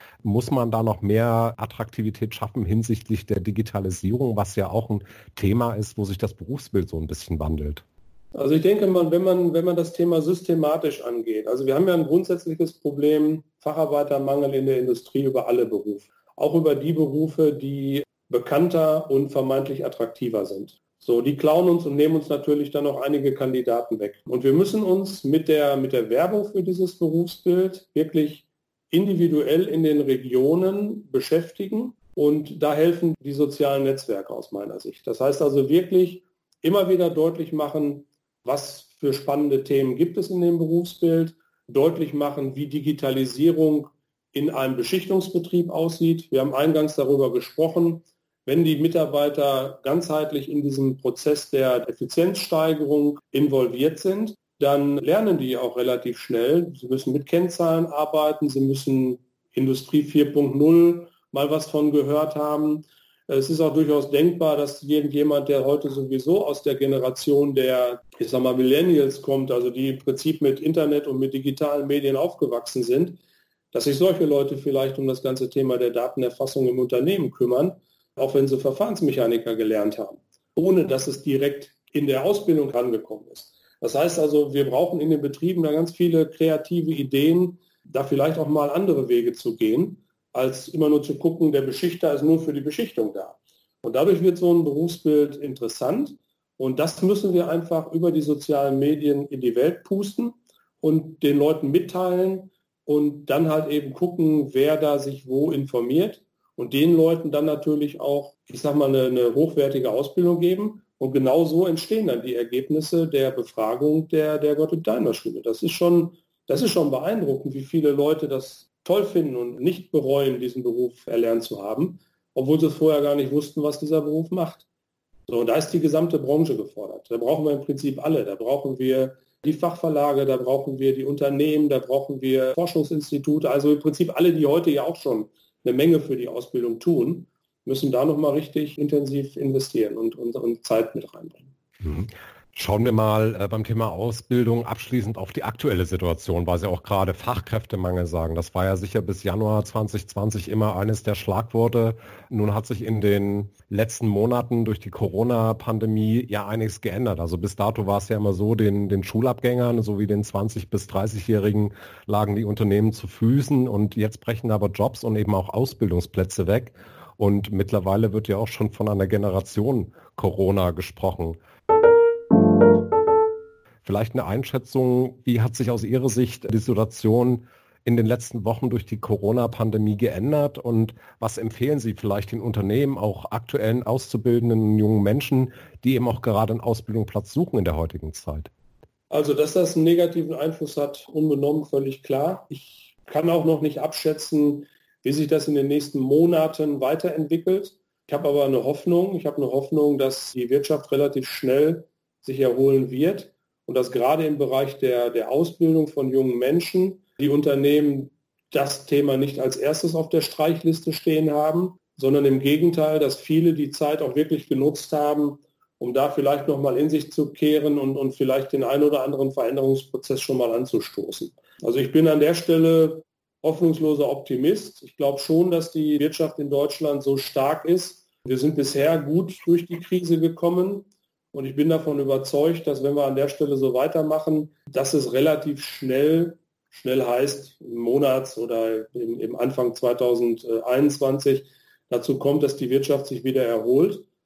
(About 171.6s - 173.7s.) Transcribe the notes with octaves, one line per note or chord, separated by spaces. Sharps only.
A4
A#4
G2 F3 A3
A#4
A4
A4